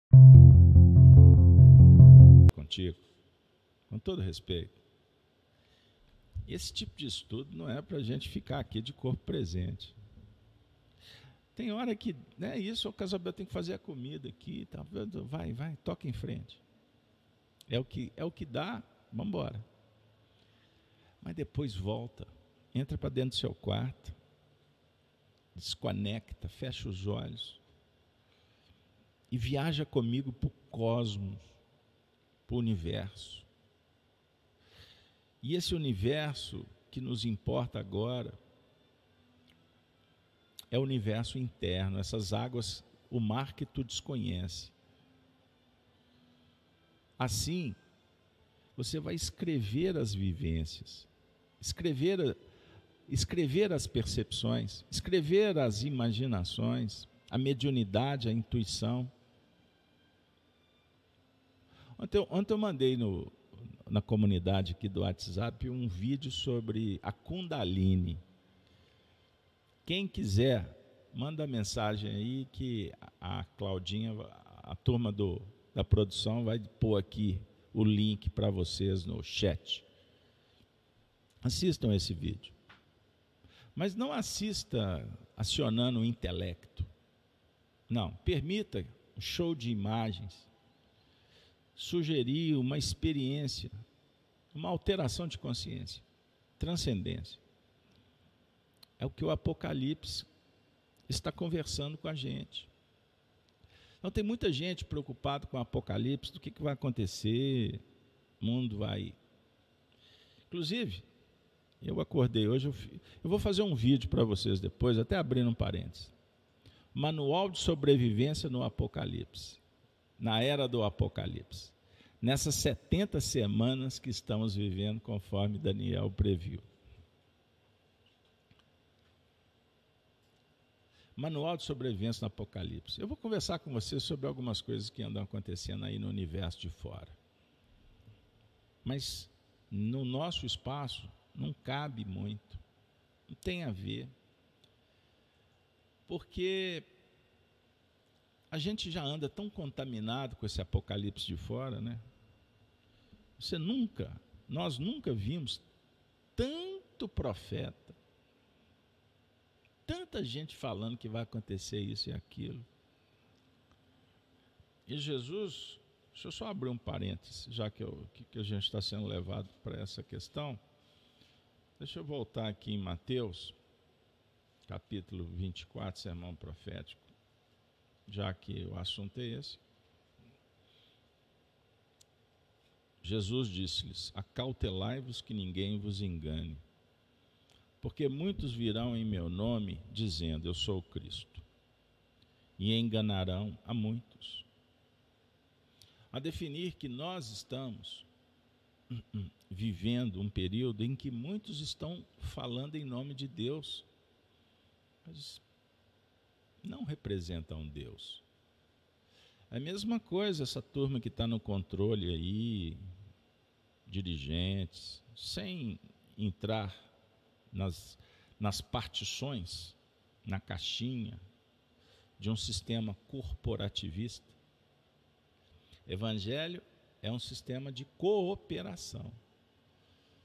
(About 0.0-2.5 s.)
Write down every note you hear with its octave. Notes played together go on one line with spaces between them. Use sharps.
C3
F2
F2
F2
C3
F2
F2
C3
F2
C3
F2